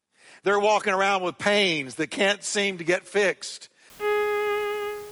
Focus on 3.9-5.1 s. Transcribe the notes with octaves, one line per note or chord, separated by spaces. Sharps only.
G#4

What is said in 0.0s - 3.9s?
They're walking around with pains that can't seem to get fixed.